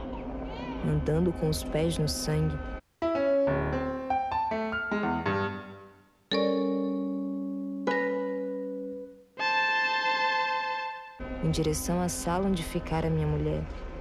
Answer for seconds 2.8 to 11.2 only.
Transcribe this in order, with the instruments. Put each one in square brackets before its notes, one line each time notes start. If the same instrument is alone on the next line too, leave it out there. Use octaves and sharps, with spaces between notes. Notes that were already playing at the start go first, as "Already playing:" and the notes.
[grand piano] E4
C#4
D1
C4
G5
A5
A3
F6
G#3
E2
G2
[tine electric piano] G3 C#4 C#6 [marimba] A4 A#4 D5
[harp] B4 [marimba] G#5 A#6
[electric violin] C5 A5